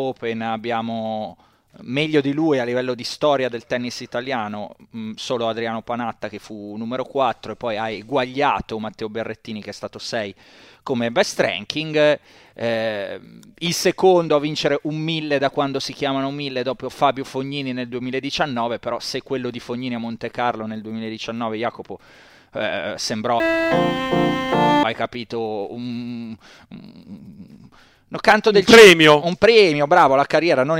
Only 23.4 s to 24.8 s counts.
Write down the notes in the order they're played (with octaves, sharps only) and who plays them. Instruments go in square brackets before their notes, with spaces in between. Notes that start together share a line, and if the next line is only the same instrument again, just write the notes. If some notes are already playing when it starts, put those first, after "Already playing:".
Already playing: [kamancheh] E4
[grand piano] D3 F3 A#3 F4 C5 [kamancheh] C4
[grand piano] D3 F3 A#3 F4 C5
[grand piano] D3 F3 A#3 F4 C5 [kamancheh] D4